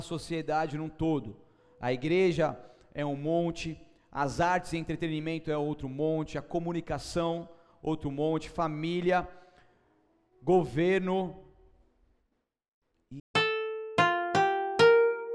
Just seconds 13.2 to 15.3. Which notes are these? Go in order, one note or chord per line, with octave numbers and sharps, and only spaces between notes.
A4
F4
G4
A#4